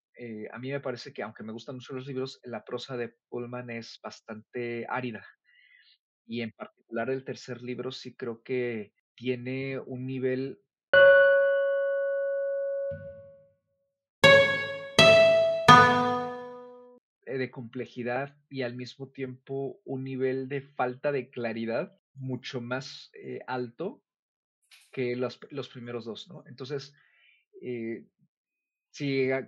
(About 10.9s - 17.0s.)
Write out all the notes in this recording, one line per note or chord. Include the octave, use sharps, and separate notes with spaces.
C#5 F#6
C#5
E5
B3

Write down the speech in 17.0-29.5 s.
eh, de complejidad y al mismo tiempo un nivel de falta de claridad mucho más eh, alto que los, los, primeros dos, ¿no? Entonces, eh, si,